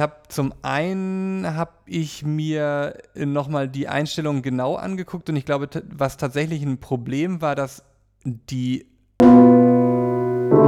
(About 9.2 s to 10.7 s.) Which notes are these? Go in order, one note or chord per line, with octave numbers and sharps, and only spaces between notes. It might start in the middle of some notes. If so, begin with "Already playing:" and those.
Already playing: B2 B3 F4
D3 A3 E4 G4